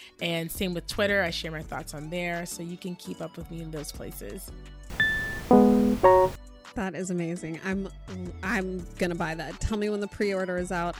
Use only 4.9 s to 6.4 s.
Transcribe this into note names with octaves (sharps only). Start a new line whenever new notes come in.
A6
G#3 B3
F#4 C#5 A#5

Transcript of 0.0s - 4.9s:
And same with Twitter. I share my thoughts on there. So you can keep up with me in those places.